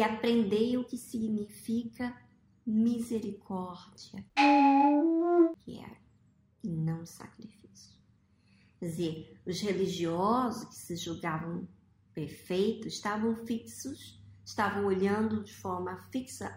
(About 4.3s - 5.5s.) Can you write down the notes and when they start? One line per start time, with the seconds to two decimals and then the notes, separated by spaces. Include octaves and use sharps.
4.37 D4 G#5
4.59 C#4
4.80 D4
5.01 E4
5.21 F4
5.38 E4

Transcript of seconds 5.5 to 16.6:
que é, e não sacrifício. Quer dizer, os religiosos que se julgavam perfeitos estavam fixos, estavam olhando de forma fixa